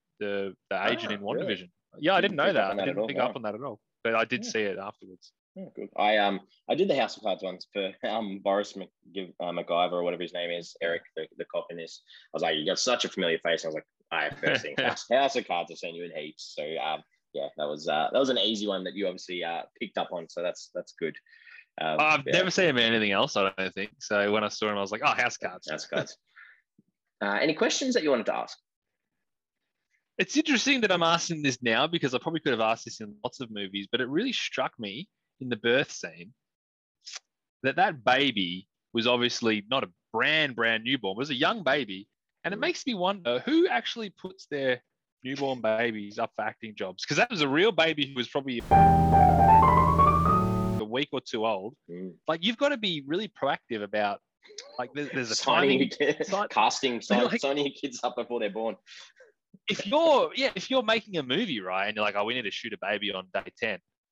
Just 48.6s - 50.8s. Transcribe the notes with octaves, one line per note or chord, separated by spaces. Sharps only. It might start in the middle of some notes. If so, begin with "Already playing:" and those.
E2 C3 D#3 G#3 B3 G5
G5
F#5
F5
G5
A5
C6
B5
C6
C#6
C#6
D6
A2 F#3 A3 D#6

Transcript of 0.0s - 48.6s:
the the agent oh, in WandaVision. Really? Yeah, I didn't, didn't know that. I didn't pick up on that at all. But I did yeah. see it afterwards. Yeah, good. I um I did the House of Cards once for um Boris McGiv, uh, McGiver or whatever his name is, Eric, the, the cop in this. I was like, you got such a familiar face. I was like, I have first seen House, House of Cards. I've seen you in heaps. So um yeah, that was uh that was an easy one that you obviously uh picked up on. So that's that's good. Um, I've yeah. never seen him in anything else. I don't think so. When I saw him, I was like, oh, House Cards. House Cards. uh, any questions that you wanted to ask? It's interesting that I'm asking this now because I probably could have asked this in lots of movies, but it really struck me in the birth scene that that baby was obviously not a brand brand newborn, it was a young baby, and it mm. makes me wonder who actually puts their newborn babies up for acting jobs because that was a real baby who was probably